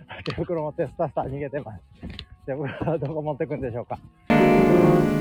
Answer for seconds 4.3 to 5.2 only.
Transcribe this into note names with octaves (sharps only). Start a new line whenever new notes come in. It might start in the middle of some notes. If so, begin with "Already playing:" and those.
Already playing: D#2 D3 G#3 A#3 D4
F#3
F#3
F3
D#3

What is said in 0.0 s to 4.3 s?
手袋持って、スタスタ逃げてます。手袋はどこ持ってくんでしょうか